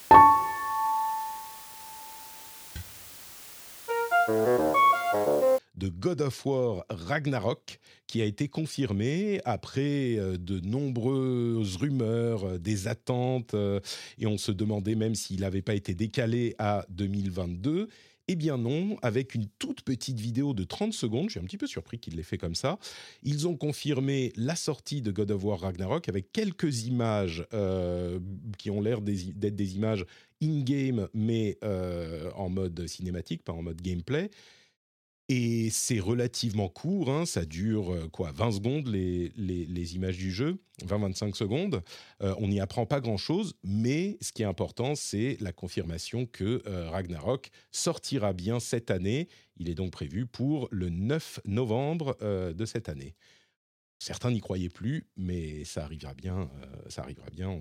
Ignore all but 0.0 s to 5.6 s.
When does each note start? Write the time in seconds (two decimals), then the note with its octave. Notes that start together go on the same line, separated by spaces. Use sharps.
0.11 A5 C#6
3.89 A#4
4.12 F5
4.28 A2
4.45 B2
4.58 D#2
4.75 C#6
4.93 F5
5.13 G#2
5.26 D2
5.41 C4